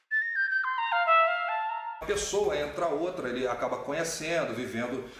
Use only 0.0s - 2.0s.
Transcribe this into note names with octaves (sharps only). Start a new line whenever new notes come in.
A6
A#6
G6
G6
C6
A#5
F5
E5
F5
A5
A#5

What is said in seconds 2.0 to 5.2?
pessoa, entra outra, ele acaba conhecendo, vivendo